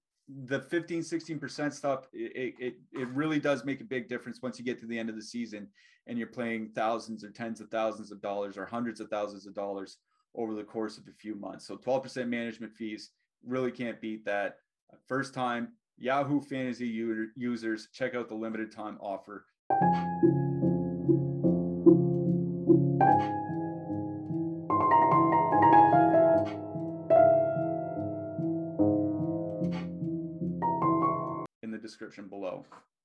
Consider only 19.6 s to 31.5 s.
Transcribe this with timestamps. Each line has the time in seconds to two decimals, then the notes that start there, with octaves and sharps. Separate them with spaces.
19.70 G5
19.81 F2 G#5
20.23 C#3 F3
20.62 F2
21.04 C#3 F3
21.44 F2
21.85 C#3 F3
22.26 F2
22.67 C#3 F3
23.01 G5
23.07 G#2 G#5
23.49 E3
23.89 G#2
24.29 E3
24.70 G#2 C6
24.80 C6
24.91 A#5
25.02 A#5
25.11 E3 C6
25.32 A#5
25.52 G#2 G#5
25.62 A#5
25.73 G#5
25.92 E3 F5
26.13 E5
26.33 G#2
26.74 E3
27.10 E5
27.16 G#2 F5
27.56 E3
27.96 G#2
28.38 E3
28.79 G#2
29.19 E3
29.60 F2
30.01 E3
30.41 F2
30.62 A#5
30.82 E3 C6
31.02 C#6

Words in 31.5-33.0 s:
in the description below.